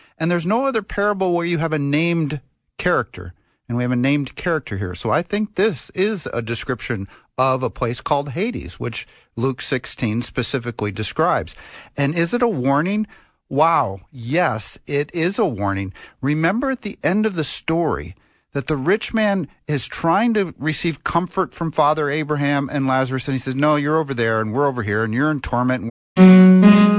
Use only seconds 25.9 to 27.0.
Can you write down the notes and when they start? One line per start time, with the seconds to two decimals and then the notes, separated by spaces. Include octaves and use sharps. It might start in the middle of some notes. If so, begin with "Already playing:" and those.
26.17 F#3
26.63 G#3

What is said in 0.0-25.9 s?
and there's no other parable where you have a named character. And we have a named character here. So I think this is a description of a place called Hades, which Luke 16 specifically describes. And is it a warning? Wow. Yes, it is a warning. Remember at the end of the story, that the rich man is trying to receive comfort from Father Abraham and Lazarus, and he says, No, you're over there, and we're over here, and you're in torment, and